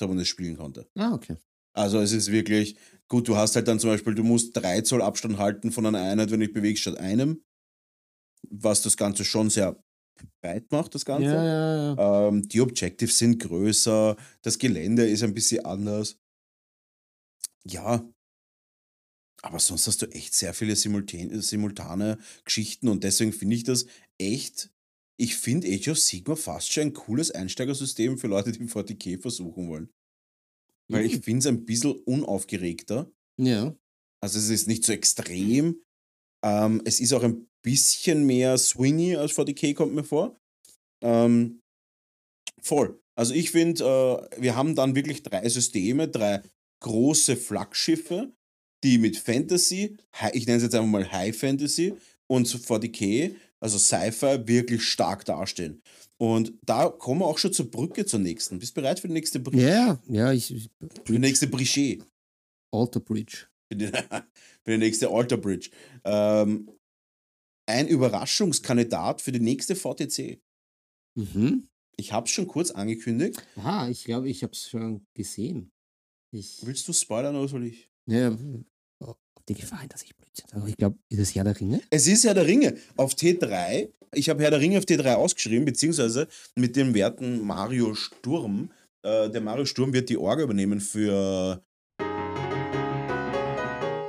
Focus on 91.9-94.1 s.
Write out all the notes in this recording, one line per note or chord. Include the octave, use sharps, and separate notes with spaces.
F#2 D#4 G#4
F#2
C#3 G#4
F#4
C#3 D#4 G#4
C#2 D#4 G#4
C#3
C#2 F#4 B4
B2
G#4 C#5
C#2
B4 D#5
B2
D#3 G#4 C#5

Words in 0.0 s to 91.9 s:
habe und es spielen konnte. Ah, okay. Also es ist wirklich, gut, du hast halt dann zum Beispiel, du musst 3 Zoll Abstand halten von einer Einheit, wenn du dich bewegst, statt einem. Was das Ganze schon sehr weit macht, das Ganze. Ja, ja, ja. Ähm, die Objectives sind größer, das Gelände ist ein bisschen anders. Ja. Aber sonst hast du echt sehr viele simultan simultane Geschichten und deswegen finde ich das echt. Ich finde Age of Sigma fast schon ein cooles Einsteigersystem für Leute, die 40k versuchen wollen. Weil ich finde es ein bisschen unaufgeregter. Ja. Also es ist nicht so extrem. Ähm, es ist auch ein bisschen mehr swingy als 40k, kommt mir vor. Ähm, voll. Also ich finde, äh, wir haben dann wirklich drei Systeme, drei große Flaggschiffe, die mit Fantasy, ich nenne es jetzt einfach mal High Fantasy und 40k, also Sci-Fi, wirklich stark dastehen. Und da kommen wir auch schon zur Brücke zur nächsten. Bist du bereit für die nächste Brücke? Ja, ja, ich. ich Für die nächste Brichet. Alter Bridge. für die, für die nächste Alter Bridge. Ähm, ein Überraschungskandidat für die nächste VTC. Mhm. Ich habe es schon kurz angekündigt. Aha, ich glaube, ich habe es schon gesehen. Ich. Willst du spoilern oder soll ich? Ja, auf die Gefahr hin, dass ich Blödsinn sage. Ich glaube, ist es Herr der Ringe? Es ist Herr der Ringe auf T3. Ich habe Herr der Ringe auf T3 ausgeschrieben, beziehungsweise mit dem werten Mario Sturm. Äh, der Mario Sturm wird die Orga übernehmen für